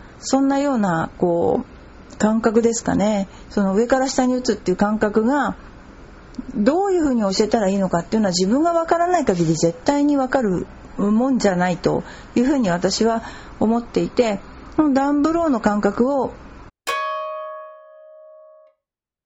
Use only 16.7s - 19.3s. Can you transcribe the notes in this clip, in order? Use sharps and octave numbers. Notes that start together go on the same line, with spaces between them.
C#5 D#5